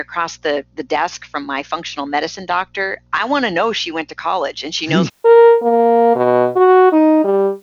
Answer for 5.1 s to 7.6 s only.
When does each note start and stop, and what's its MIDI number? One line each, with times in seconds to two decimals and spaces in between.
5.25 5.56 70
5.62 6.12 58
6.15 6.47 47
6.56 6.88 66
6.93 7.22 63
7.24 7.50 55